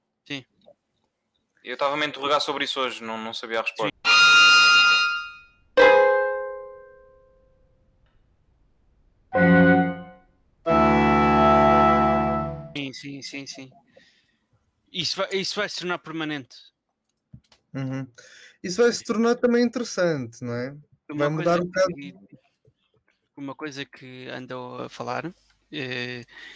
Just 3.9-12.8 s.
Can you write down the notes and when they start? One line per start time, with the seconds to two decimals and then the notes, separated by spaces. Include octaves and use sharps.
4.05 D#6 F6
5.77 G#4 B4 C5
9.35 F#2 F3 C5 F#5
10.67 D2 E3 E4 E5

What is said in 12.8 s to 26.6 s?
Sim, sim, sim, sim. Isso vai, isso vai se tornar permanente. Uhum. Isso vai se tornar também interessante, não é? Vai mudar um bocado. Que uma coisa que andou a falar, é,